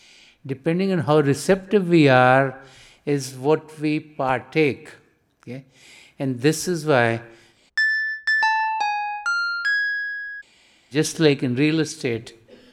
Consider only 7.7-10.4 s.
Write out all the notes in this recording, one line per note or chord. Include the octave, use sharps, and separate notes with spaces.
A6
A6
A5
G#5
F6
G#6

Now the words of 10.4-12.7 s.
just like in real estate,